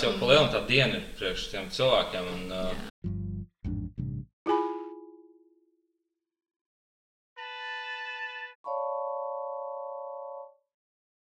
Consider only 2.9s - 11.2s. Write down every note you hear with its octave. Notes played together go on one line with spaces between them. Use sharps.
G1 G2 F3
A1 F2 G#2 D4
A1 G2 C3
E4 F4 G#4 G#5 B5
B4 A5
C#5 D5 F5 A5 B5 C#6